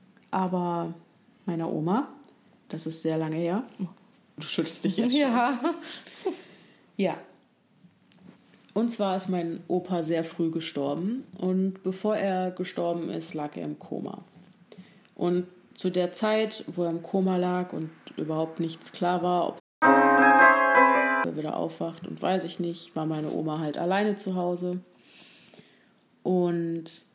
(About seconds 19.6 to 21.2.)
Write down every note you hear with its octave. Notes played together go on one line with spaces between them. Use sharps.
C#3 C4 D#4
C4 G#5
C5 C#5 E5 C6
C4 B4
D5